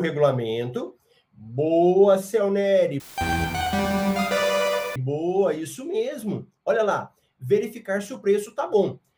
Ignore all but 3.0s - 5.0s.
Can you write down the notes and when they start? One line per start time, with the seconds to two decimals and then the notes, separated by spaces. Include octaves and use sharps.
3.18 E2 G5
3.55 F#5
3.73 G3
4.16 F5 D#6
4.31 B4 D5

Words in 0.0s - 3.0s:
regulamento. Boa, Celneri,